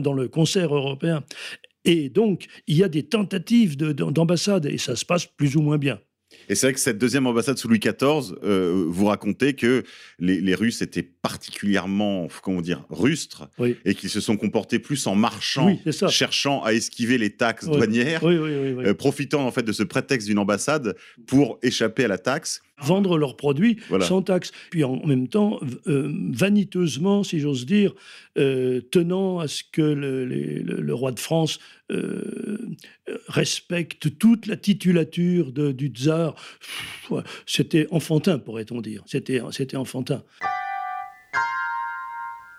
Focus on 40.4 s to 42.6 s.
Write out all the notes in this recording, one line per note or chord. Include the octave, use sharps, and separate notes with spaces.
F#5 G5 D6 A6 B6
A#5 C6 F6 G6 G#6 C7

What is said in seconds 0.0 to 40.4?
dans le concert européen. Et donc, il y a des tentatives de- de- d'ambassade, et ça se passe plus ou moins bien. Et c'est vrai que cette deuxième ambassade sous Louis XIV, euh, vous racontez que les, les Russes étaient particulièrement, comment dire, rustres, Oui. et qu'ils se sont comportés plus en marchant, Oui, cherchant à esquiver les taxes Oui. douanières, euh, profitant en fait de ce prétexte d'une ambassade pour échapper à la taxe. Vendre leurs produits Voilà. sans taxe. Puis en même temps, euh, vaniteusement, si j'ose dire, euh, tenant à ce que le, les- le- le roi de France euh, respecte toute la titulature de- du tsar. C'était enfantin, pourrait-on dire. C'était enfantin.